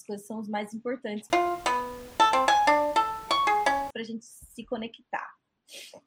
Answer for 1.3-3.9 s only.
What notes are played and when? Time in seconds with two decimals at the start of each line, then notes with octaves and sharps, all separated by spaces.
1.33 F4
1.66 B3
2.20 A4
2.33 C4
2.48 G#5
2.67 D4
2.96 A4
3.31 C#6
3.47 G#4
3.66 C#4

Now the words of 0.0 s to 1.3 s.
coisas são os mais importantes